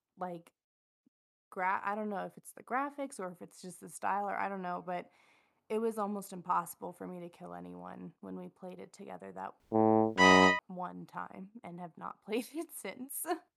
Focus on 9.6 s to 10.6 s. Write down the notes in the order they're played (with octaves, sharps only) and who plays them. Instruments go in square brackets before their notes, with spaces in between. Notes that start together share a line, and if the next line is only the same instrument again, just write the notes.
[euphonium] A2
[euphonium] F#2 [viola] D#5 B5